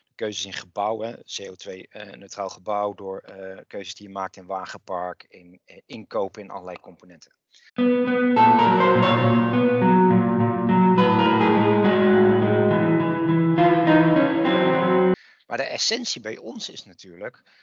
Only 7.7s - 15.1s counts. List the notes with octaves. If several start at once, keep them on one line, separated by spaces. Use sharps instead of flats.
B3
B3
A#2 A4
A#4
F#3
C5
A#2
C#5
A#2
B3
F#3
A#2
A#2
F#3
A2 B4
A#4
A2
G#4
G#3
G#3 F#4
A2
G#3
E3
E3
E3
E3 F4
E3 D#4
E3 C#4
F#3 C4
F#3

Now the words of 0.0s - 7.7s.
keuzes in gebouwen, CO2-neutraal uh, gebouw, door uh, keuzes die je maakt in wagenpark, in uh, inkopen in allerlei componenten.